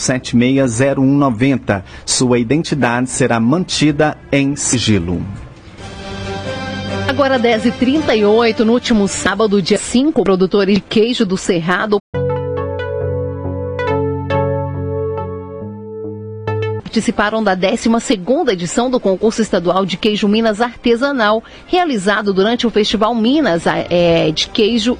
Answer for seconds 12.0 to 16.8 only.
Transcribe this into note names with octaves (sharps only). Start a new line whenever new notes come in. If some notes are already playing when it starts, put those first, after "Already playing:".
F#2 C#3 B4
A4
B4
F#2 C#3 A4 C#5
B4
F#2 C#3
F#2 C#3
B4
F#2 C#3 A4
F#2 C#3 A4 C#5
F#2 C#3
F#2 C#3 A4
G#2
G#2
G#2 A4
A4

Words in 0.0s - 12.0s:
760190. Sua identidade será mantida em sigilo. Agora 10h38, no último sábado, dia 5, produtores de queijo do Cerrado